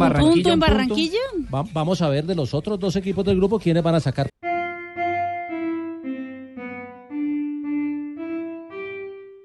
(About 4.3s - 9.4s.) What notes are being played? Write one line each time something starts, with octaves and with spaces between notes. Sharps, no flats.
F4
F4
E4
C4
B3
D4
D4
E4
G4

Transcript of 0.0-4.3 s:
Barranquilla... ¿Punto en un Barranquilla? Va- vamos a ver de los otros dos equipos del grupo quiénes van a sacar